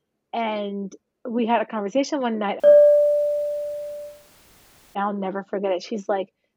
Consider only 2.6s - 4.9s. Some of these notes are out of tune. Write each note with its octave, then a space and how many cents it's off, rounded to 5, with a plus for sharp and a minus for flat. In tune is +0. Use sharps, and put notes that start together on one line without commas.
D5 +0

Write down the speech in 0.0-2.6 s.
And we had a conversation one night.